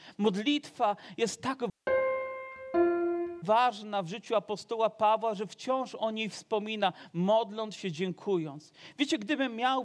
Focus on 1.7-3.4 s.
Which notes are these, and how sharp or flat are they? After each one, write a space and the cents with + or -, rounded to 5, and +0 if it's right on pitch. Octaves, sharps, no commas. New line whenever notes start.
C5 +5
F4 -20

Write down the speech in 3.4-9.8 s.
ważna w życiu apostoła Pawła, że wciąż o niej wspomina, modląc się, dziękując. Wiecie, gdybym miał